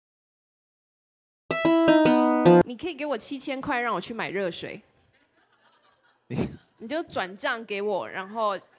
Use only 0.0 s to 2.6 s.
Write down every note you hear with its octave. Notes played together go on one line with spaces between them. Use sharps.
E5
E4
D#4
B3
F3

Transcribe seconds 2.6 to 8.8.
你可以给我七千块让我去买热水。你你就转账给我，然后